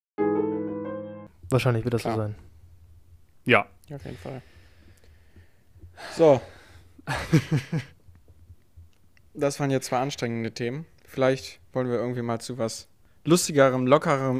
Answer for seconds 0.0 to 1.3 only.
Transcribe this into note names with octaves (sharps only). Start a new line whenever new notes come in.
G#2 E3 G#4
A4
B4
B4
C5